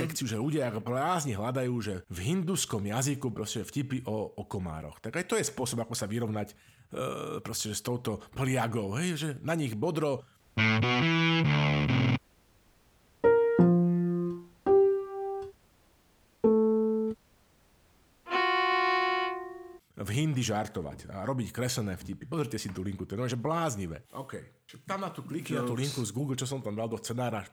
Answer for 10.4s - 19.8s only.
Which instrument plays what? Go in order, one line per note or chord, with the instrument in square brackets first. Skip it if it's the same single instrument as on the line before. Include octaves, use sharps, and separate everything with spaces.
[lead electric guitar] A2
B2 F#4
E3
D2
A2 C3
[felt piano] A#4
F3
G4
A3
[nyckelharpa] F4 F#4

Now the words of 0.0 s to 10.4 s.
že sekciu, že ľudia prázdne hľadajú, že v hinduskom jazyku proste vtipy o, o komároch. Tak aj to je spôsob, ako sa vyrovnať e, proste že s touto pliagou, hej, že na nich bodro